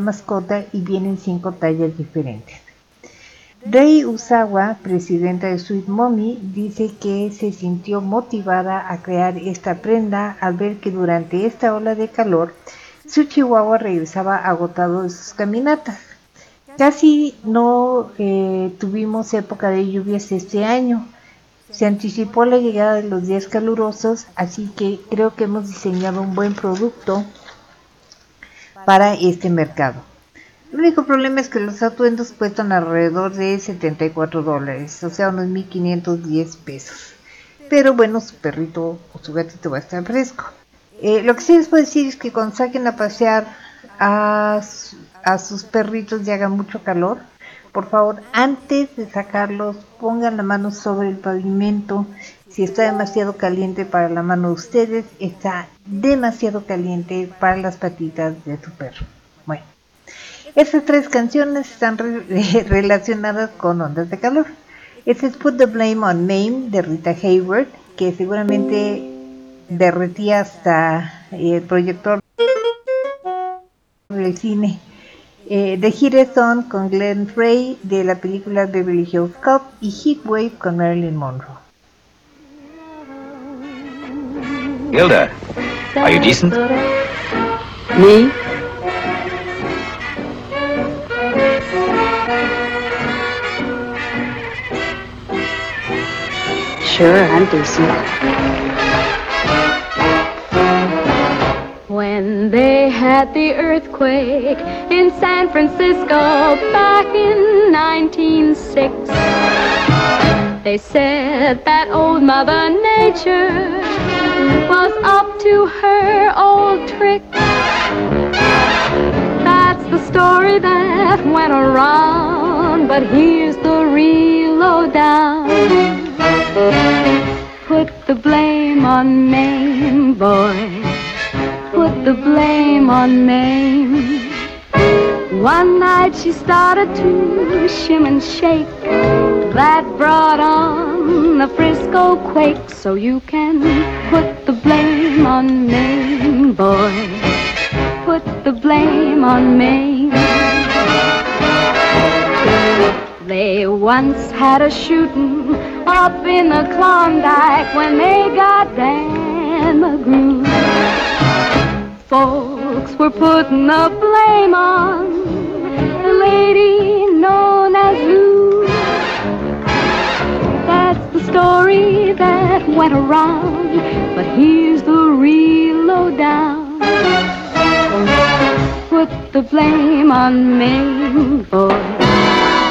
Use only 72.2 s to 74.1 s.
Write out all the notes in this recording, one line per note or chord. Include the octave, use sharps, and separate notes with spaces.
A#4
C5
A4
A#4
C5
C#5
F#4